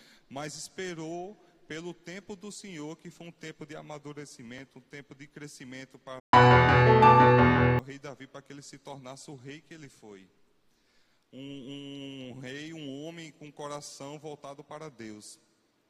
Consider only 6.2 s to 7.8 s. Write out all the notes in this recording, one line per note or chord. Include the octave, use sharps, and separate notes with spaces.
B2 F#5 B5
E2
B2
A3
B2 A5 D6
B2
E2
B2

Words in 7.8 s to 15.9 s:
o rei Davi, para que ele se tornasse o rei que ele foi. Um, um rei, um homem com coração voltado para Deus.